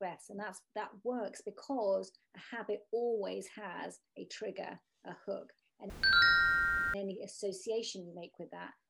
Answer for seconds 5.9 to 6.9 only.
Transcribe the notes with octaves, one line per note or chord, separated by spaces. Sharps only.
G6
F6
A#6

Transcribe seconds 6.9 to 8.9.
any association you make with that